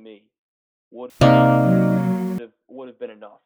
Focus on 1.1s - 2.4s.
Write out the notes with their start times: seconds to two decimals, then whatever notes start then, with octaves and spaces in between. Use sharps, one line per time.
1.21 C3 A#3 D#4 D5 D#5
1.62 F#3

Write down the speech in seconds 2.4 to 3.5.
have would have been enough,